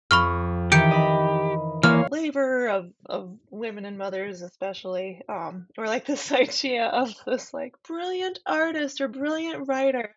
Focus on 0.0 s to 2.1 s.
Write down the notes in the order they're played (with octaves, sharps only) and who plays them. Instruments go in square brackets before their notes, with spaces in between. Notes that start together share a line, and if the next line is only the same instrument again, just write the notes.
[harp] F2 [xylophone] B5 C#6 F6
[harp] D#3 E3 [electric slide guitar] G4 [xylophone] G6 C#7 D7
[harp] D#5 B5
[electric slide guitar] E3 A#3 [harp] C#5 F5 C6 [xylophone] F6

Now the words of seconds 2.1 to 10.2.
labor of of women and mothers, especially, um, or like this idea of this like brilliant artist or brilliant writer